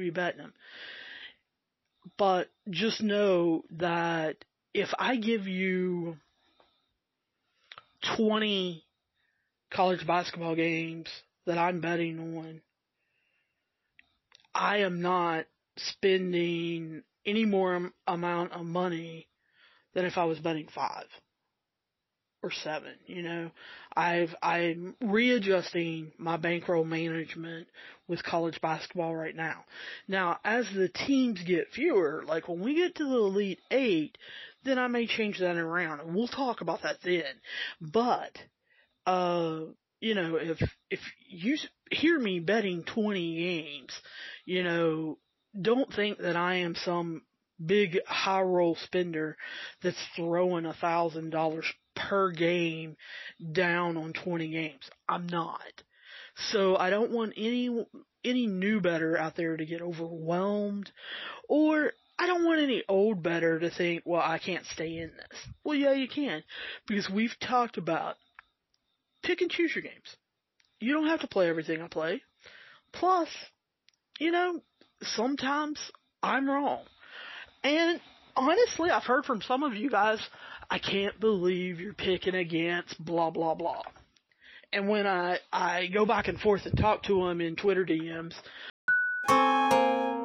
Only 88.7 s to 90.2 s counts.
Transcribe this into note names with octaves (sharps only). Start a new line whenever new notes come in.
F#6
C4 A4 G#5 C#6
A#3 C5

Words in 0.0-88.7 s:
be betting them. But just know that if I give you 20 college basketball games that I'm betting on, I am not spending any more amount of money than if I was betting five or seven, you know. I've, I'm readjusting my bankroll management with college basketball right now. Now, as the teams get fewer, like when we get to the Elite Eight, then I may change that around and we'll talk about that then. But, uh, you know, if, if you hear me betting 20 games, you know, don't think that I am some big high roll spender that's throwing a thousand dollars per game down on 20 games. I'm not. So I don't want any, any new bettor out there to get overwhelmed or I don't want any old bettor to think, well, I can't stay in this. Well, yeah, you can because we've talked about pick and choose your games. You don't have to play everything I play. Plus, you know, sometimes I'm wrong. And honestly, I've heard from some of you guys, I can't believe you're picking against blah, blah, blah. And when I, I go back and forth and talk to them in Twitter DMs,